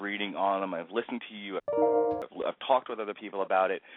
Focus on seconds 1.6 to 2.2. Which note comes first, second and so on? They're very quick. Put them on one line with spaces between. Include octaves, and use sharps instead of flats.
D5 A#4 D#4 F5 C5